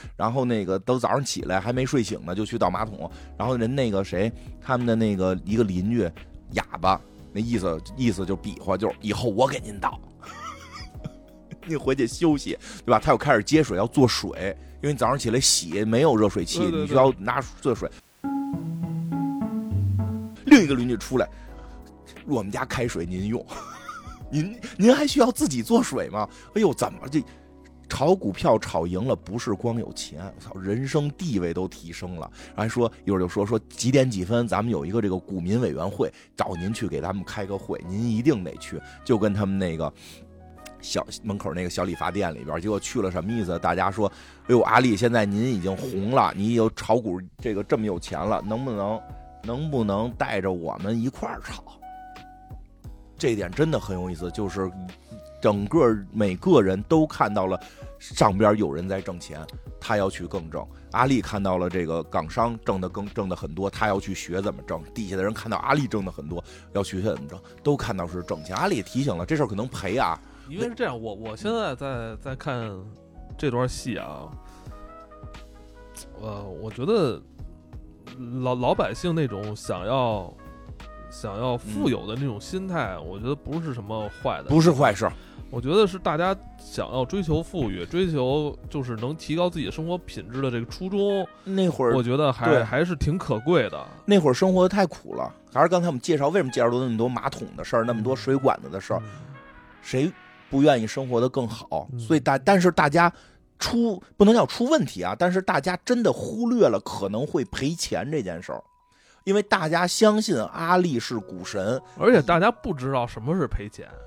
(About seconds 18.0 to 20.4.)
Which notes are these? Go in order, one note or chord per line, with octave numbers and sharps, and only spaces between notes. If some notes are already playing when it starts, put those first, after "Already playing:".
C#4
E3
E3
C#4
A3
G2
A3